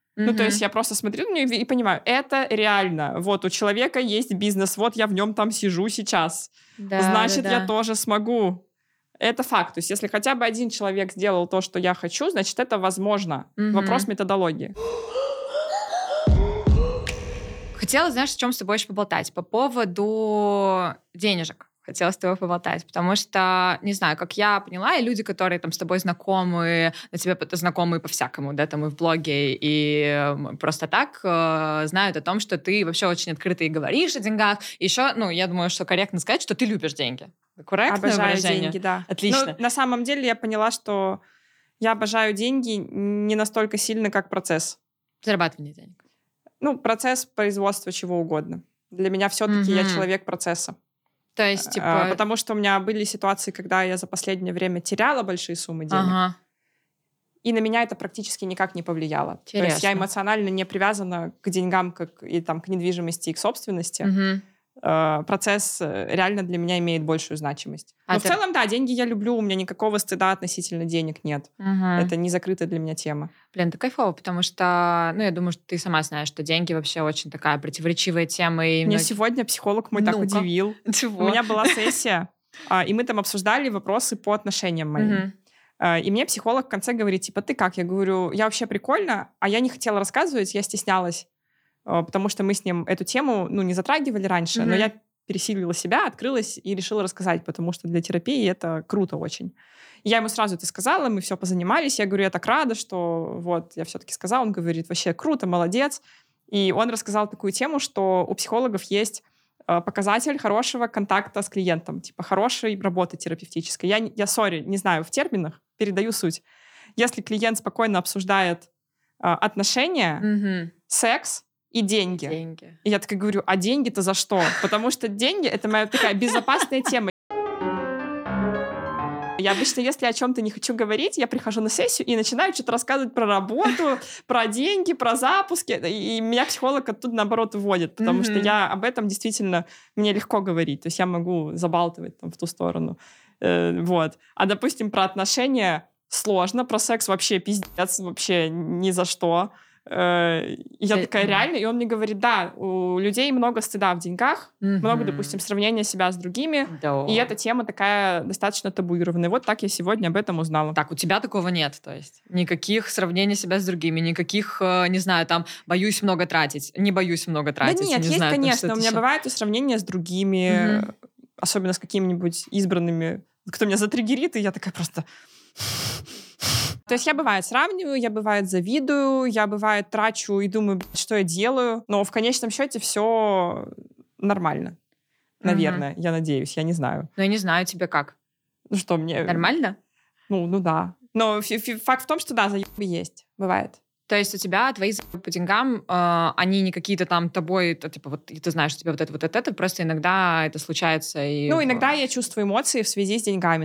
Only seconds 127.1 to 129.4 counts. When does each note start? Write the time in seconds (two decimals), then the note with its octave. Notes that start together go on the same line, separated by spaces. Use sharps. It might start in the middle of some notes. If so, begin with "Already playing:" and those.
127.30 G#4
127.46 G4
127.61 F#3
127.77 C4
127.99 D4
128.26 C2
128.42 G#3
128.54 C#5
128.71 D#2
128.86 C6
128.99 D3
129.22 G#5